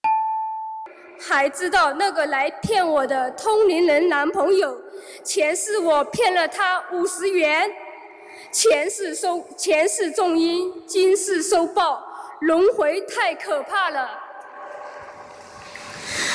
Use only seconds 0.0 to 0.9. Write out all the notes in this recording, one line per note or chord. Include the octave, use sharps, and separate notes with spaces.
A5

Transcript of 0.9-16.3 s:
还知道那个来骗我的通灵人男朋友，前世我骗了他五十元。前世收前世种因，今世收报，轮回太可怕了。